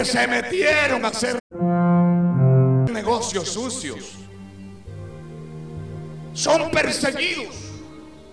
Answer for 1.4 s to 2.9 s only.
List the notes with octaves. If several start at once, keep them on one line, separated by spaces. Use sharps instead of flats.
F3
C3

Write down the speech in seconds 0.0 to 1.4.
se metieron a hacer